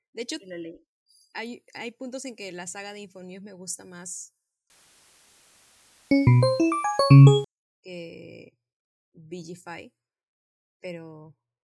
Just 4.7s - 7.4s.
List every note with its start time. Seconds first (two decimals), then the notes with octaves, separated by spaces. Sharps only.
6.11 C#4
6.27 B2
6.43 C5
6.60 E4
6.72 D6
6.84 G#5
6.99 C#5
7.10 C#3
7.27 G#4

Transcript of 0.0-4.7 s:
De hecho, Hay, hay puntos en que la saga de Infonews me gusta más